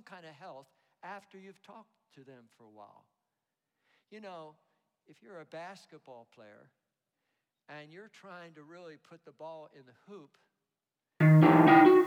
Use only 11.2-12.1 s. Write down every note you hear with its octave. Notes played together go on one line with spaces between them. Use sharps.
D#3
E3 D#4 G4
D#4 E4 G5
F#4